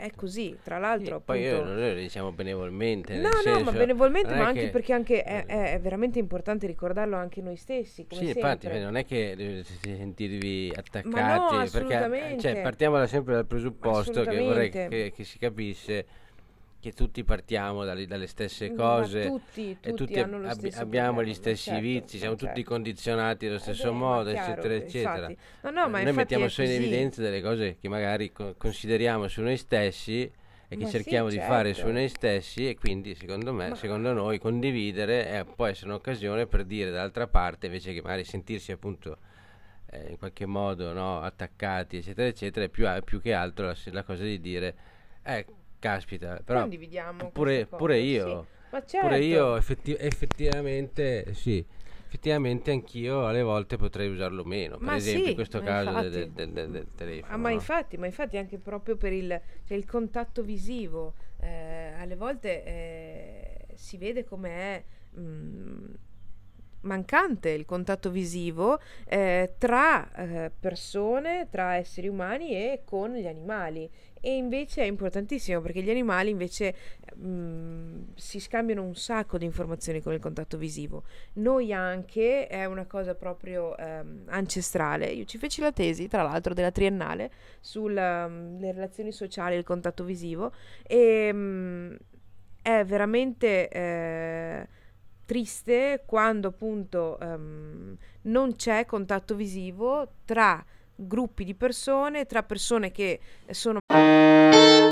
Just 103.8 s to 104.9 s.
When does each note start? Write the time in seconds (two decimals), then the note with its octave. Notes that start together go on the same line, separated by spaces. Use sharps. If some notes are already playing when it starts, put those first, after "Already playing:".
103.91 D#3
104.53 A4